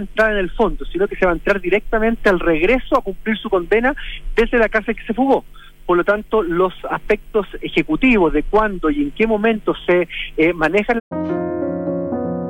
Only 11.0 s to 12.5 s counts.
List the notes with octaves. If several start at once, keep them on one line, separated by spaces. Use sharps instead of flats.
F2 D#4
F2 F4
D#4
F3
C#4
F3
F3 C#4
F2
B3
F3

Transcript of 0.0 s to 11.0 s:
entrar en el fondo, sino que se va a entrar directamente al regreso a cumplir su condena desde la cárcel que se fugó. Por lo tanto, los aspectos ejecutivos de cuándo y en qué momento se eh, manejan